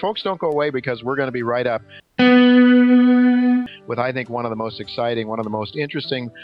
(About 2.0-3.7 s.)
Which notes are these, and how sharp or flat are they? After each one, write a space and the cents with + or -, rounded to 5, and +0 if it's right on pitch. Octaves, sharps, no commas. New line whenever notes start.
B3 +5